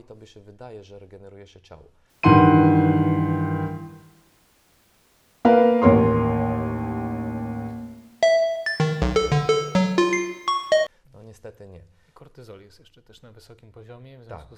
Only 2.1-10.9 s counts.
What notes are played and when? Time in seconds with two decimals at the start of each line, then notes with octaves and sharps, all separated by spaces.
2.23 G2 D#3 E3 F#5 C6 D#7
5.45 A#3 A#4 B4 F5
5.82 A1 D#2 A#4 C#5 C6
8.23 E5
8.66 A6
8.80 D#3
9.02 B1
9.16 A4
9.32 D3
9.48 A4
9.75 F#3
9.98 F4
10.13 C7
10.48 C#6
10.72 D#5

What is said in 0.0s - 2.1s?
tobie się wydaje, że regeneruje się ciało.